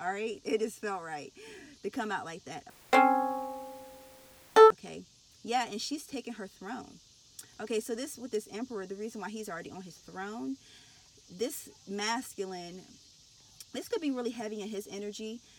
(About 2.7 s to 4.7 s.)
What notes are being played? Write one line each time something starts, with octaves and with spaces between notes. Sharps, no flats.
C4 C#4
A4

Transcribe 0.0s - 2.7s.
All right. It just felt right to come out like that.